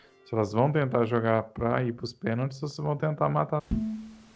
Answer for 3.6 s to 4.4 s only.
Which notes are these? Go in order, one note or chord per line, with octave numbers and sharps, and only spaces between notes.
A3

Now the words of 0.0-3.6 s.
Se elas vão tentar jogar para ir para os pênaltis ou se vão tentar matar